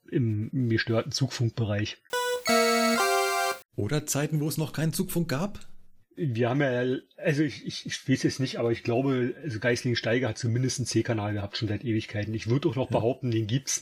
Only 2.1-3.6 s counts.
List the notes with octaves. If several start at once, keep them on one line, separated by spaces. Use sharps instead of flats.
B4
A#3 E5 C#7
G4 C5 F5